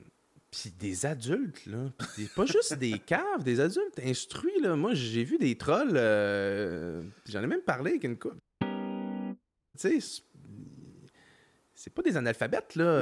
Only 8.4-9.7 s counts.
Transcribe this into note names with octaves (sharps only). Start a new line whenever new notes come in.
G3 B3 C#4 D#4 G4 A#4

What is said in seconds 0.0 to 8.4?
puis des adultes, là. Des- pas juste des caves, des adultes instruits, là. Moi, j'ai vu des trolls. euh, J'en ai même parlé avec une couple.